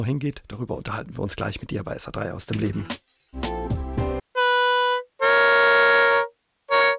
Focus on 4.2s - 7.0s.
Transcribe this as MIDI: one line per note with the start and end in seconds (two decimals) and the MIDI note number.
4.37 4.95 71
5.22 6.19 70
5.22 6.19 73
6.71 6.90 70
6.71 6.90 73